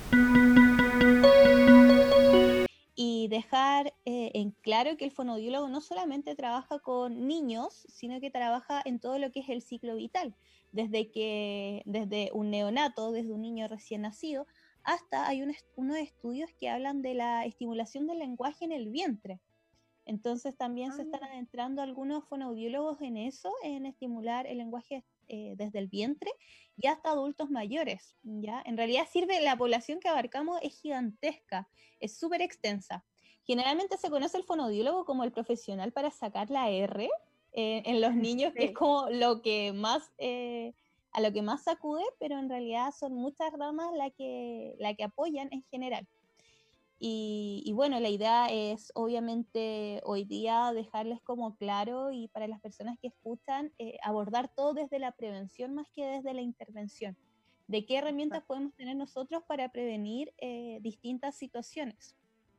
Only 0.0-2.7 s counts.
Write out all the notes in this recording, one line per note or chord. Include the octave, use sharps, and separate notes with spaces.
B3
B3
B3
B3
B3
C#5
B3
B3
C#5
C#5
F#4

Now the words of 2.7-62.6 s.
y dejar eh, en claro que el fonoaudiólogo no solamente trabaja con niños, sino que trabaja en todo lo que es el ciclo vital, desde que desde un neonato, desde un niño recién nacido, hasta hay un unos estudios que hablan de la estimulación del lenguaje en el vientre. Entonces también se Ah, están adentrando algunos fonoaudiólogos en eso, en estimular el lenguaje eh, desde el vientre y hasta adultos mayores. ¿ya? En realidad sirve, la población que abarcamos es gigantesca, es súper extensa. Generalmente se conoce el fonoaudiólogo como el profesional para sacar la R eh, en los niños, que es como lo que más, eh, a lo que más sacude, pero en realidad son muchas ramas la que, la que apoyan en general. Y, y bueno, la idea es obviamente hoy día dejarles como claro y para las personas que escuchan, eh, abordar todo desde la prevención más que desde la intervención. ¿De qué herramientas podemos tener nosotros para prevenir eh, distintas situaciones?